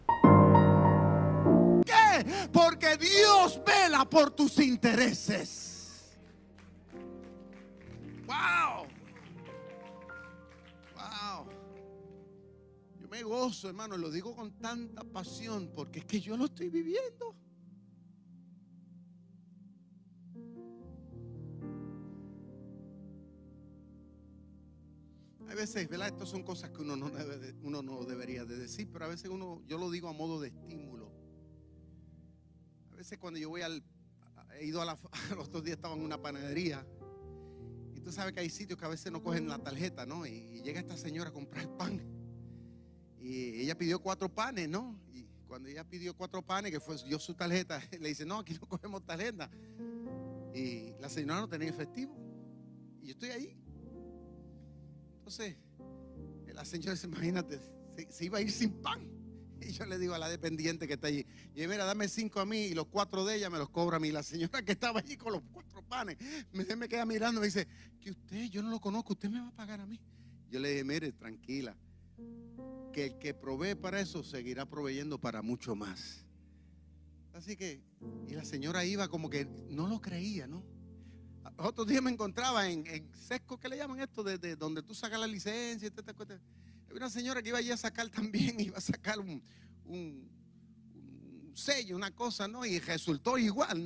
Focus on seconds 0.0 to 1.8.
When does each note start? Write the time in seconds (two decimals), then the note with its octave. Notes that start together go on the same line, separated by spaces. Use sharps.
0.09 A#5
0.24 G#1 G2 D#3 C6
0.55 A#5
0.85 A#5
1.45 A#1 A#2 F3